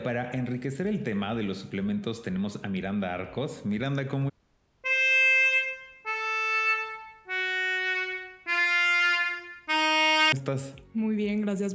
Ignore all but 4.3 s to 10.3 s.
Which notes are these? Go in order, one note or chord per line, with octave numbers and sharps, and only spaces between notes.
C5
A4
F#4
F4
D#4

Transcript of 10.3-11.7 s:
estás? Muy bien, gracias